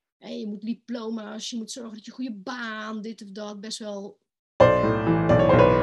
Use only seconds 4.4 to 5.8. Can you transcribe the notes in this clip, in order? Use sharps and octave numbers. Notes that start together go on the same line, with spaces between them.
B1 C5 D5
A2
E3
B1 D5
C#5
B1 C5
B4 C#5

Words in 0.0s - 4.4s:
hè, je moet diploma's, je moet zorgen dat je goede baan, dit of dat. Best wel,